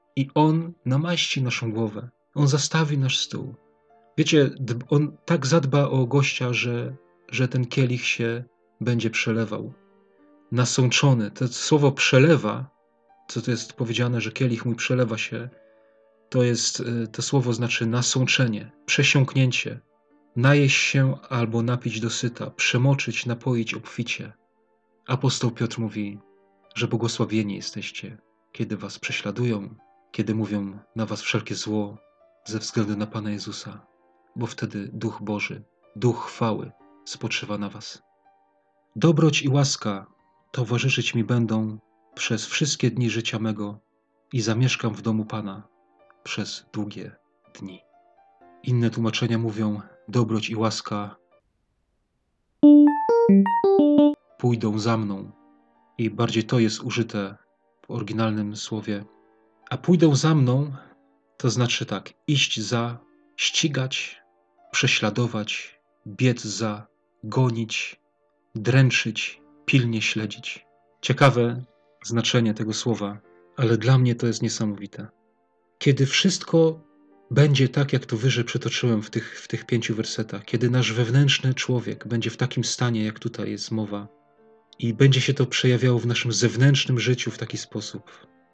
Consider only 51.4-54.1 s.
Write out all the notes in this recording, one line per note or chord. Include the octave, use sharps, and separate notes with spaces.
D4
A5
A#4
G3
A#5
G4
D4
D4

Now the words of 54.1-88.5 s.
pójdą za mną, i bardziej to jest użyte w oryginalnym słowie. A pójdą za mną, to znaczy tak, iść za, ścigać, prześladować, biec za, gonić, dręczyć, pilnie śledzić. Ciekawe znaczenie tego słowa, ale dla mnie to jest niesamowite. Kiedy wszystko będzie tak, jak to wyżej przytoczyłem w tych, w tych pięciu wersetach, kiedy nasz wewnętrzny człowiek będzie w takim stanie, jak tutaj jest mowa, i będzie się to przejawiało w naszym zewnętrznym życiu w taki sposób.